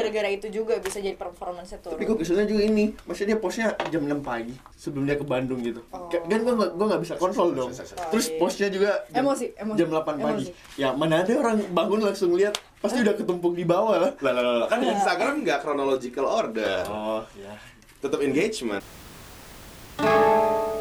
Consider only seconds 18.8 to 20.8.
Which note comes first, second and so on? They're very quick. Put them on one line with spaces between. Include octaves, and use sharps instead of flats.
D4 A3 G#4 A4 D#4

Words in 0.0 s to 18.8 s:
gara-gara itu juga bisa jadi performance turun. Tapi gue kesulitan juga ini. Maksudnya dia postnya jam 6 pagi sebelum dia ke Bandung gitu. Oh. Ka- kan gue gak, gue gak bisa kontrol dong. terus postnya juga jam, Emosi, emosi. jam 8 pagi. Emosi. ya mana ada orang bangun langsung lihat pasti udah ketumpuk di bawah. Lah Lah, lah, kan Instagram nggak chronological order. oh ya Tetap engagement.